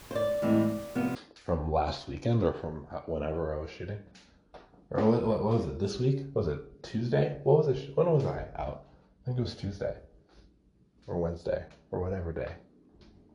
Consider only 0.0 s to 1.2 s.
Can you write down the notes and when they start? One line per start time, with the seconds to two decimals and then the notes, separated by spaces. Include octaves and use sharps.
0.11 C5
0.15 D5
0.42 A2 E3 G#3 C4
0.95 C3 F3 B3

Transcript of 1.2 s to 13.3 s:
from last weekend or from whenever I was shooting. Or what, what, was it? This week? Was it Tuesday? What was it? When was I out? I think it was Tuesday or Wednesday or whatever day.